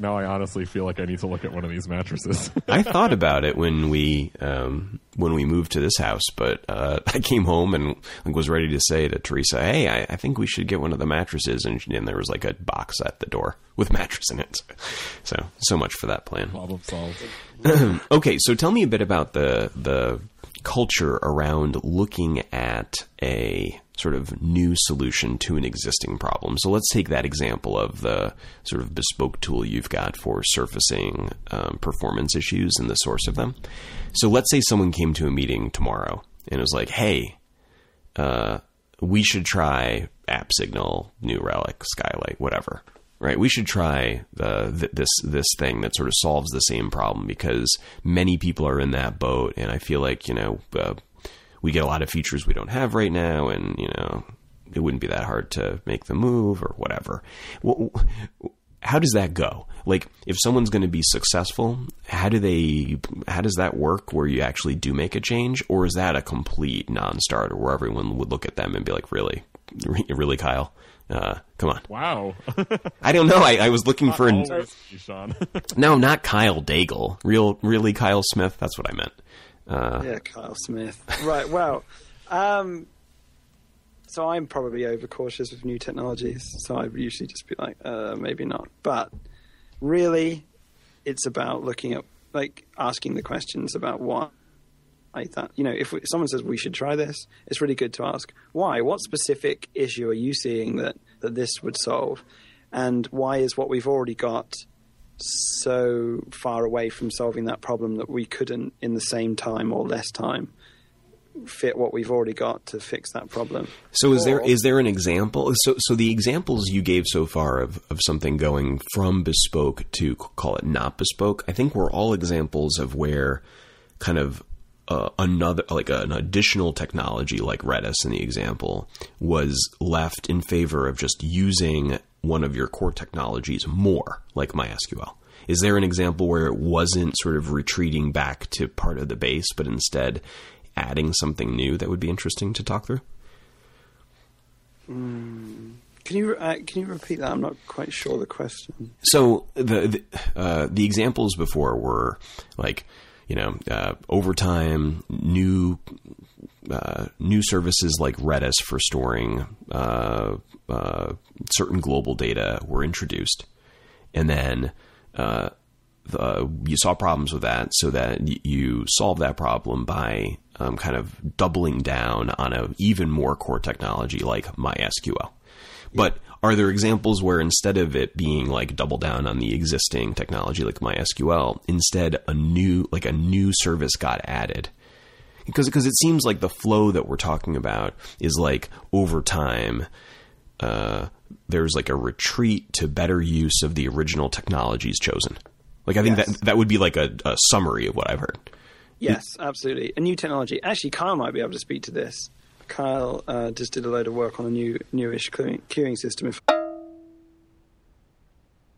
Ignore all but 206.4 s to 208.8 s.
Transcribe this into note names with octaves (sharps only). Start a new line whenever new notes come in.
E4 D#5 F5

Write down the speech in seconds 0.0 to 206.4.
Now I honestly feel like I need to look at one of these mattresses. I thought about it when we um, when we moved to this house, but uh, I came home and like, was ready to say to Teresa, "Hey, I, I think we should get one of the mattresses," and, and there was like a box at the door with mattress in it. So so much for that plan. Problem solved. Okay, so tell me a bit about the the culture around looking at a sort of new solution to an existing problem. So let's take that example of the sort of bespoke tool you've got for surfacing um, performance issues and the source of them. So let's say someone came to a meeting tomorrow and was like, "Hey, uh, we should try App Signal, New Relic, Skylight, whatever. Right? We should try the th- this this thing that sort of solves the same problem because many people are in that boat, and I feel like you know uh, we get a lot of features we don't have right now, and you know it wouldn't be that hard to make the move or whatever. How does that go? Like, if someone's going to be successful, how do they? How does that work? Where you actually do make a change, or is that a complete non-starter where everyone would look at them and be like, "Really, really, Kyle? Uh, come on." Wow. I don't know. I, I was looking for an, no, not Kyle Daigle. Real, really, Kyle Smith. That's what I meant. Uh, Yeah, Kyle Smith. Right. Well, um, so I'm probably overcautious with new technologies. So I usually just be like, uh, maybe not. But really, it's about looking at, like, asking the questions about why. Like that, you know, if, we, if someone says we should try this, it's really good to ask why. What specific issue are you seeing that that this would solve, and why is what we've already got so far away from solving that problem that we couldn't, in the same time or less time, fit what we've already got to fix that problem. So is there Or- is there an example? So so the examples you gave so far of, of something going from bespoke to call it not bespoke, I think were all examples of where kind of uh, another like an additional technology like Redis in the example was left in favor of just using one of your core technologies more, like MySQL. Is there an example where it wasn't sort of retreating back to part of the base, but instead adding something new that would be interesting to talk through? Can you uh, can you repeat that? I'm not quite sure the question. So the the, uh, the examples before were like you know uh, over time new uh, new services like Redis for storing uh, uh, certain global data were introduced, and then. Uh, the, you saw problems with that, so that you solve that problem by um, kind of doubling down on an even more core technology like MySQL. But are there examples where instead of it being like double down on the existing technology like MySQL, instead a new like a new service got added? Because because it seems like the flow that we're talking about is like over time. Uh, there's like a retreat to better use of the original technologies chosen. Like I think Yes. that that would be like a, a summary of what I've heard. Yes, absolutely. A new technology. Actually, Kyle might be able to speak to this. Kyle uh, just did a load of work on a new newish queuing, system, if